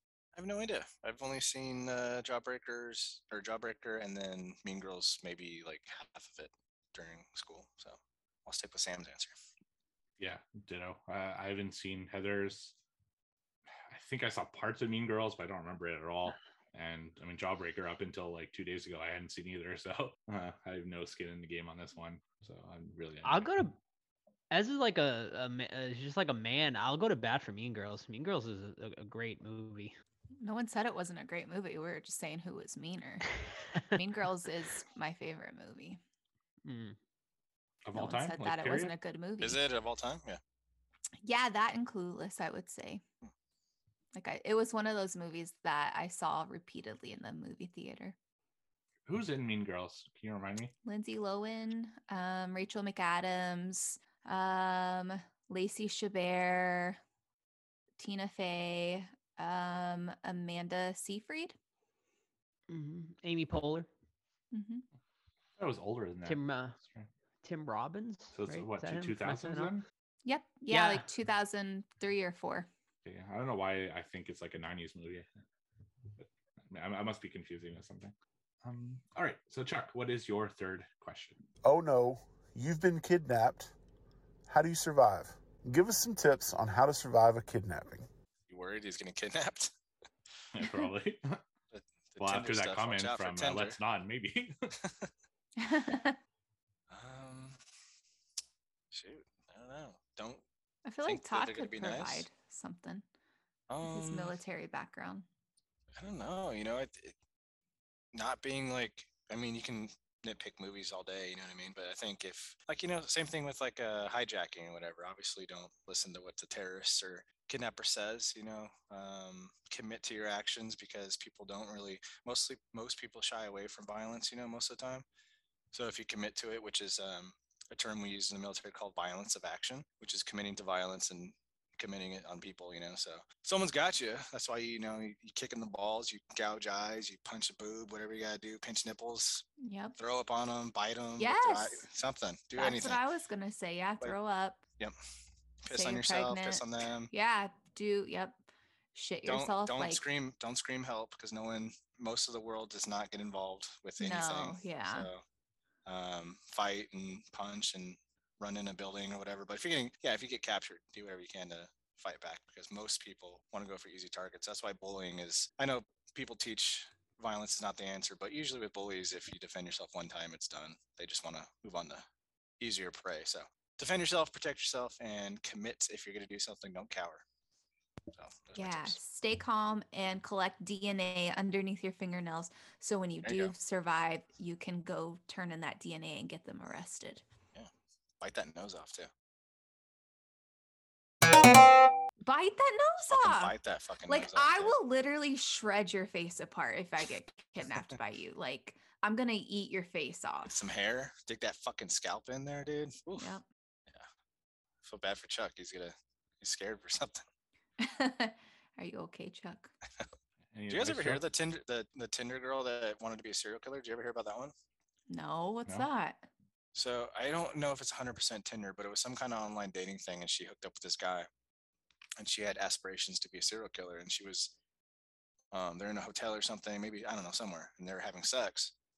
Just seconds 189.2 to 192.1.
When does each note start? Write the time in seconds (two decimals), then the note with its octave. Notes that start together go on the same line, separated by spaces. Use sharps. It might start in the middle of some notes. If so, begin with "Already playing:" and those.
191.22 E3
191.33 D#4
191.44 B3
191.54 C4